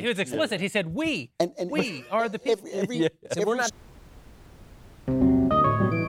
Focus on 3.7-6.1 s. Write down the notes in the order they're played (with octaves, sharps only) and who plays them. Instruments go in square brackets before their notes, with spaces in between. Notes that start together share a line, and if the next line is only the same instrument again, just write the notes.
[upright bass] E2 G2 [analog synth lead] C3
[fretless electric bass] A#1 F#3 C4 [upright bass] E2
[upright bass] E1 B3 [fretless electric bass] D2 [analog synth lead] D#5
[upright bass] A2 [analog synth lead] C#5
[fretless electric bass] B2 F#3 G3
[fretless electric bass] E3 [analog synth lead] D7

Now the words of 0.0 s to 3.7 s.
he was explicit. He said, "We, And- and- we are the people." Every, every, So we're every not